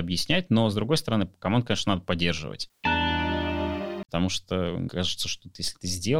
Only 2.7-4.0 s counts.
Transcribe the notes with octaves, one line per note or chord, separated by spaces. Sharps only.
E2 G3 D4 F4 D#5 A5 A#5 F#6